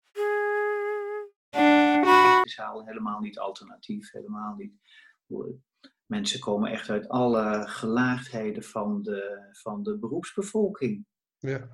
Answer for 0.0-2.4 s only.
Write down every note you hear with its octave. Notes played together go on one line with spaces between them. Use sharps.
G#4
D4 F#5
F#4 B5